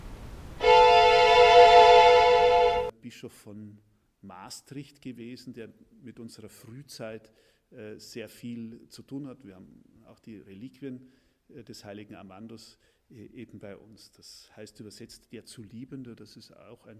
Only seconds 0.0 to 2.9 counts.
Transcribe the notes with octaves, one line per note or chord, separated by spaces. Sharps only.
A4 B4 F5